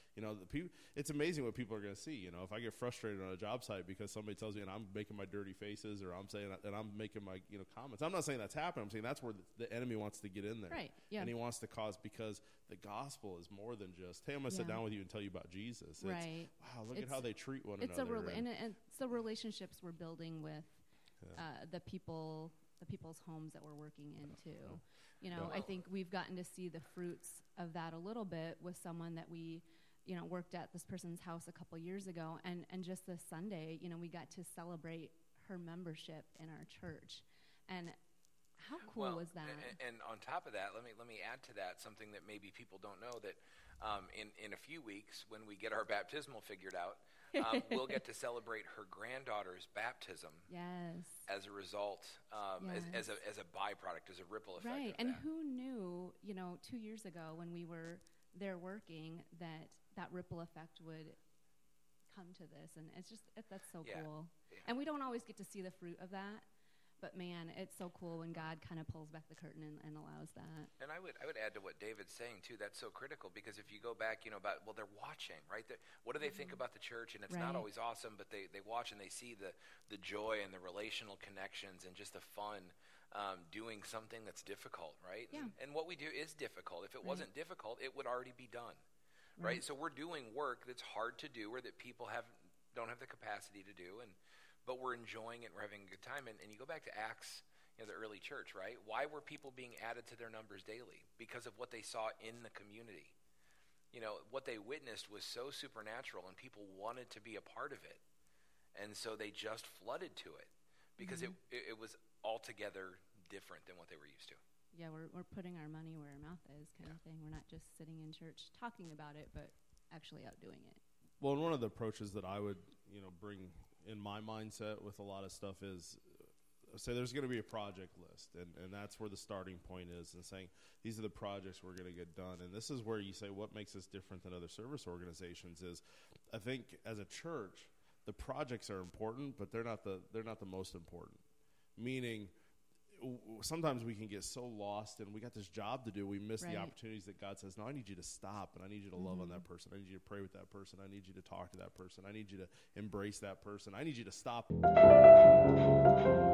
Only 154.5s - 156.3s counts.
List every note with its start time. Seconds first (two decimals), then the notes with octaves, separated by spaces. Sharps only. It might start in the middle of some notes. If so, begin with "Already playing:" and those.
Already playing: E1
154.63 G3 F5
154.77 E5
154.83 C2
154.90 D5
155.04 G3 E5
155.24 F#1
155.45 C#2
155.65 C#2
155.85 G3 F5
156.05 F2 C5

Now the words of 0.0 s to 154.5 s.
You know, the people. It's amazing what people are going to see. You know, if I get frustrated on a job site because somebody tells me and I'm making my dirty faces or I'm saying and I'm making my you know comments. I'm not saying that's happening. I'm saying that's where the, the enemy wants to get in there, Right, yeah. And he wants to cause because the gospel is more than just hey, I'm going to sit down with you and tell you about Jesus. It's, Right. Wow, look at how they treat one it's a another. rela- and- and, and it's the relationships we're building with uh, the people the people's homes that we're working in too. You know i think we've gotten to see the fruits of that a little bit with someone that we you know worked at this person's house a couple years ago. And and just this sunday you know we got to celebrate her membership in our church. And how cool well, was that? a- And, on top of that, let me let me add to that something that maybe people don't know that um, in in a few weeks when we get our baptismal figured out, um, we'll get to celebrate her granddaughter's baptism yes as a result, um, as, Yes. as a as a byproduct, as a ripple effect. Right. And that. who knew, you know, two years ago when we were there working that that ripple effect would come to this. And it's just, it, that's so Yeah. cool. Yeah. And we don't always get to see the fruit of that. But man, it's so cool when God kind of pulls back the curtain and, and allows that. And I would I would add to what David's saying too. That's so critical because if you go back, you know, about well, they're watching, right? They're, what do they think about the church? And it's Right. not always awesome, but they, they watch and they see the the joy and the relational connections and just the fun um, doing something that's difficult, right? Yeah. And, and what we do is difficult. If it Right. wasn't difficult, it would already be done, right. Right. So we're doing work that's hard to do or that people have don't have the capacity to do, and but we're enjoying it. and We're having a good time. And, and you go back to Acts you know, the early church, right? Why were people being added to their numbers daily? Because of what they saw in the community. You know, what they witnessed was so supernatural, and people wanted to be a part of it. And so they just flooded to it because mm-hmm. it, it, it was altogether different than what they were used to. Yeah, we're, we're putting our money where our mouth is kind of thing. We're not just sitting in church talking about it, but actually out doing it. Well, and one of the approaches that I would, you know, bring in my mindset with a lot of stuff is uh, say there's going to be a project list, and, and that's where the starting point is, and saying these are the projects we're going to get done. And this is where you say what makes us different than other service organizations is, I think as a church, the projects are important, but they're not the they're not the most important. Meaning, sometimes we can get so lost and we got this job to do we miss Right. the opportunities that god says no i need you to stop and i need you to love on mm-hmm. that person i need you to pray with that person i need you to talk to that person i need you to embrace that person i need you to stop